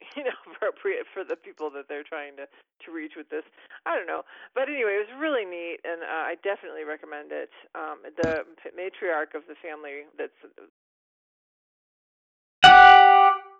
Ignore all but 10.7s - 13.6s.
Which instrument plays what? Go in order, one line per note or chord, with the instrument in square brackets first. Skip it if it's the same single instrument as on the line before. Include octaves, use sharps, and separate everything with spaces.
[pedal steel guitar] G4 F#5